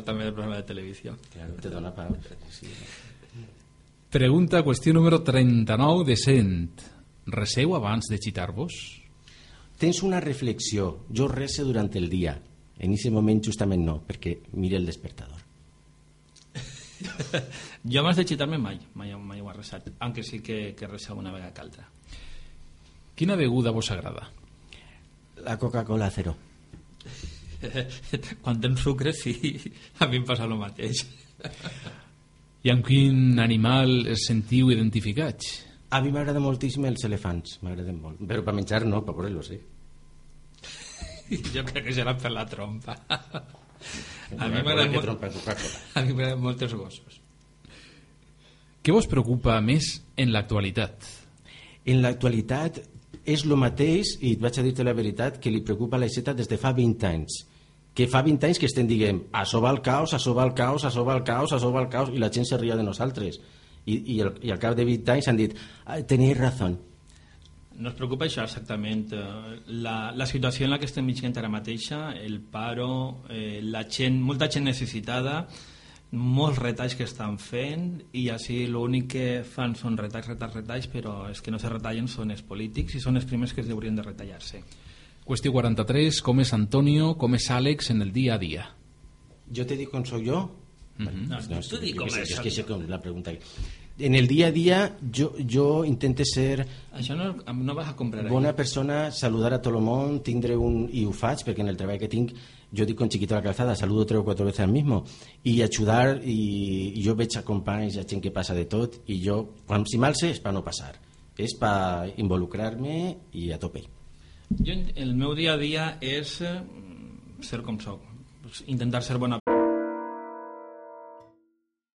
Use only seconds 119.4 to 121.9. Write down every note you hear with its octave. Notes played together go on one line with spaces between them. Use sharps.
A#3 D4 E4 A#4 B4